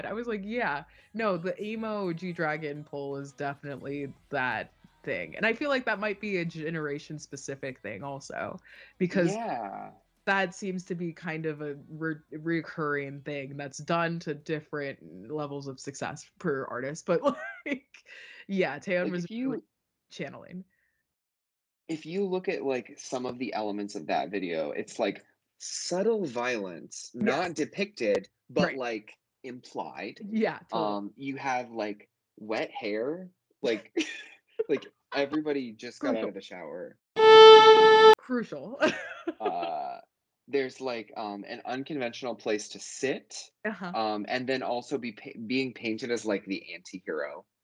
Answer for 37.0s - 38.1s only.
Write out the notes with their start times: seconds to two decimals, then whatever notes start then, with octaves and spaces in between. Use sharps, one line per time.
37.20 A4
37.81 A4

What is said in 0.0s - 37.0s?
I was like, yeah. No, the emo G Dragon pull is definitely that thing. And I feel like that might be a generation specific thing also because yeah. That seems to be kind of a re- recurring thing that's done to different levels of success per artist. But like, yeah, Taeyeon Like, was you really channeling. if you look at like some of the elements of that video, it's like subtle violence, not depicted, but Right. like implied. Yeah, totally. Um, you have like wet hair, like like everybody just got out of the shower.